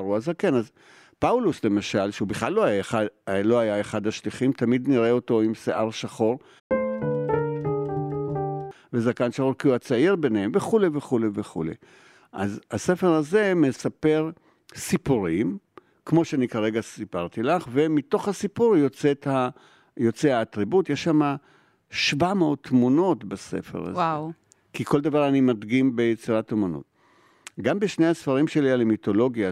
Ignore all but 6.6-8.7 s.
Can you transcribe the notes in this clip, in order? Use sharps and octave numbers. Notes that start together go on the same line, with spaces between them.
A3 C5
D3 B4
A4
D3 A#4
D3 G#4
G4
D3
G#4
D3
G4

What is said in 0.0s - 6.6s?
הוא הזקן. אז פאולוס למשל, שהוא בכלל לא היה לא היה אחד השליחים, תמיד נראה אותו עם שיער שחור